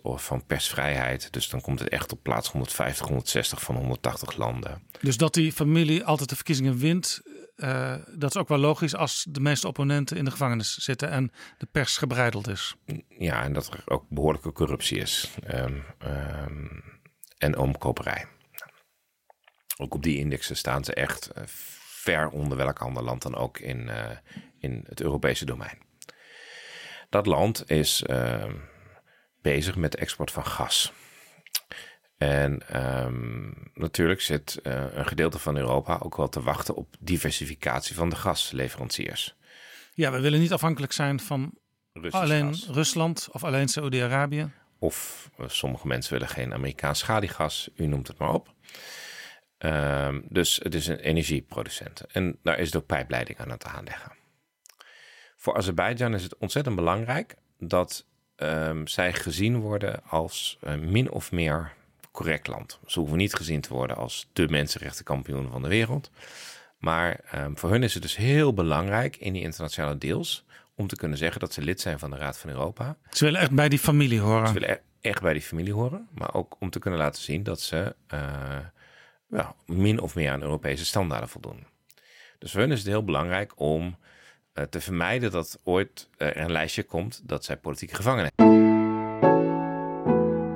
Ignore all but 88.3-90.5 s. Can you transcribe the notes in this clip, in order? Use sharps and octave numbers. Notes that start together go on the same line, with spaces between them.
A2 A3 E4 A4 E5
E3 C#4 F#4 A4 C#5
E2 E3 A3 F#4 B4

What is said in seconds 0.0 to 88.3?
van persvrijheid. Dus dan komt het echt op plaats 150, 160 van 180 landen. Dus dat die familie altijd de verkiezingen wint, uh, dat is ook wel logisch als de meeste opponenten in de gevangenis zitten en de pers gebreideld is. Ja, en dat er ook behoorlijke corruptie is. Um, um, en omkoperij. Ook op die indexen staan ze echt uh, ver onder welk ander land dan ook in, uh, in het Europese domein. Dat land is uh, bezig met de export van gas. En ehm, natuurlijk zit eh, een gedeelte van Europa ook wel te wachten op diversificatie van de gasleveranciers. Ja, we willen niet afhankelijk zijn van Russisch alleen gas. Rusland of alleen Saudi-Arabië. Of eh, sommige mensen willen geen Amerikaans schaliegas, u noemt het maar op. Ehm, dus het is een energieproducent. En daar is ook pijpleiding aan het aanleggen. Voor Azerbeidzjan is het ontzettend belangrijk dat ehm, zij gezien worden als eh, min of meer correct land. Ze hoeven niet gezien te worden als de mensenrechtenkampioen van de wereld. Maar ehm, voor hun is het dus heel belangrijk in die internationale deals om te kunnen zeggen dat ze lid zijn van de Raad van Europa. Ze willen echt bij die familie horen. Ze willen e- echt bij die familie horen, maar ook om te kunnen laten zien dat ze eh, ja, min of meer aan Europese standaarden voldoen. Dus voor hen is het heel belangrijk om te vermijden dat ooit er een lijstje komt dat zij politieke gevangenen